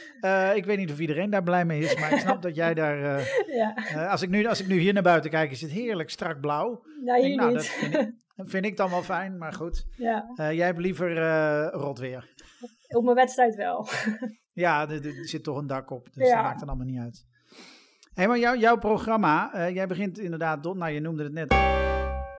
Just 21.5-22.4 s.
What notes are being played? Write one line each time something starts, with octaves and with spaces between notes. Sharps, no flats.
C2 E3 D4 G4 C#5 G5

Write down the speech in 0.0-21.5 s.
Eh, ik weet niet of iedereen daar blij mee is, maar ik snap dat jij daar... ja, als, ik nu, als ik nu hier naar buiten kijk, is het heerlijk strak blauw. nou Ik hier denk, nou, niet. dat vind ik, dat vind ik dan wel fijn, maar goed. ja, jij hebt liever rot weer. op mijn wedstrijd wel. Ja, er, er zit toch een dak op, dus Ja. dat maakt het allemaal niet uit. Hé, maar jou, jouw programma, eh, jij begint inderdaad, don- nou je noemde het net